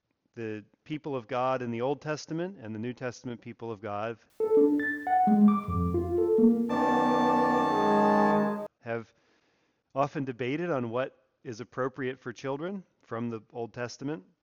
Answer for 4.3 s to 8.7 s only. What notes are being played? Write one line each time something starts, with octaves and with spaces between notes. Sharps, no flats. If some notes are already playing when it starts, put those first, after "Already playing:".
A4
D4
A6
F#5
G#3
D6
F2
F4
A4
A#3
F#2 D#3 B3 D5 A5
G#3 G#4